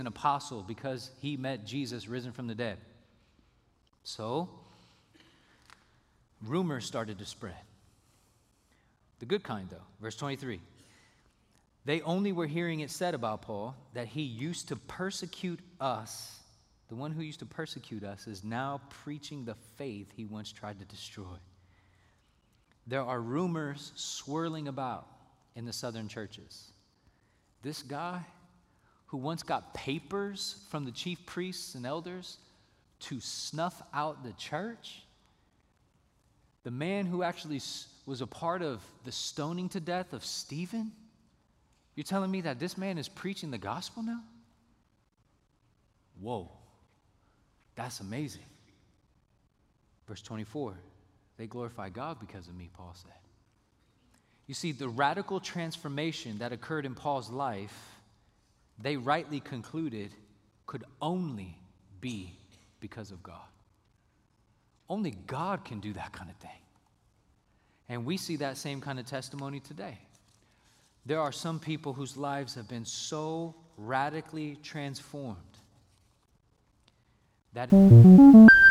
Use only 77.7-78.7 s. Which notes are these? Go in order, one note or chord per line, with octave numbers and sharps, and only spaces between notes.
G3
A#2
F#3
C#4
A3
G6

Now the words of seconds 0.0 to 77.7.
an apostle because he met Jesus risen from the dead. So, rumors started to spread. The good kind, though. Verse 23. They only were hearing it said about Paul that he used to persecute us. The one who used to persecute us is now preaching the faith he once tried to destroy. There are rumors swirling about in the southern churches. This guy who once got papers from the chief priests and elders to snuff out the church, the man who actually was a part of the stoning to death of Stephen, you're telling me that this man is preaching the gospel now? Whoa, that's amazing. Verse 24, they glorify God because of me, Paul said. You see, the radical transformation that occurred in Paul's life, they rightly concluded could only be because of God. Only God can do that kind of thing. And we see that same kind of testimony today. There are some people whose lives have been so radically transformed that